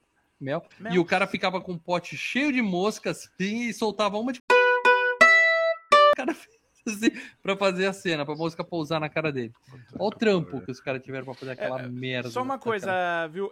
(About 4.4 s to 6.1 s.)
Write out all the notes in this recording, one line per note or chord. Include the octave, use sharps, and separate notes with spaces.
B4
B4
E5
D5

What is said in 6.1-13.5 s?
cada vez assim, pra fazer a cena, pra mosca pousar na cara dele. Olha o trampo que os caras tiveram pra fazer aquela merda. Só uma coisa, viu?